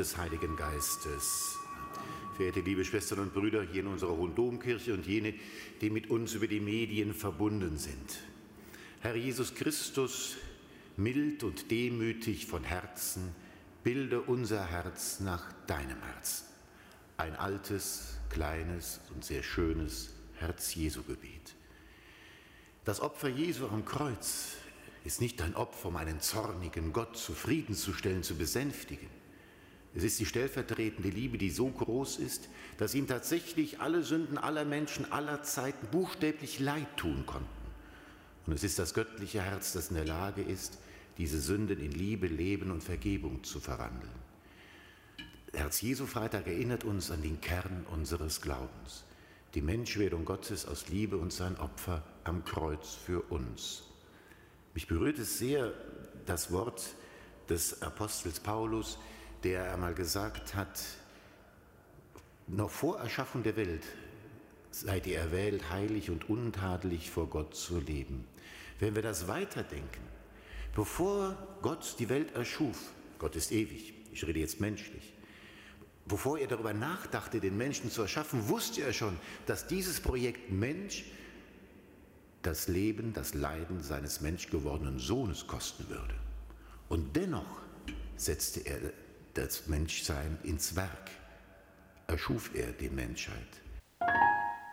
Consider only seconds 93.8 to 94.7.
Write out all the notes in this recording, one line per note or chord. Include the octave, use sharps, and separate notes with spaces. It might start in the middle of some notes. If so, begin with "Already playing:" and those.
F5
G#6
A#5
G#5